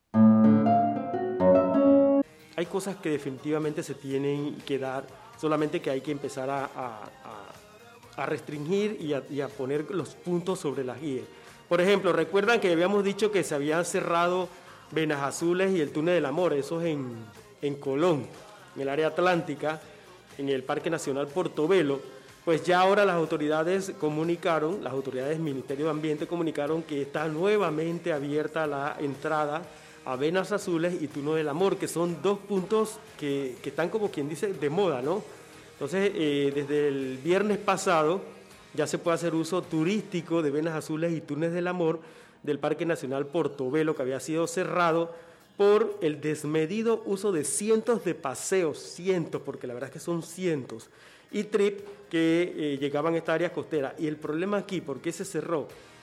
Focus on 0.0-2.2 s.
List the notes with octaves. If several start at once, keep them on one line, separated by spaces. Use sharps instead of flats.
A2
D3
F5
C4
F#4
F#2
E5
C#4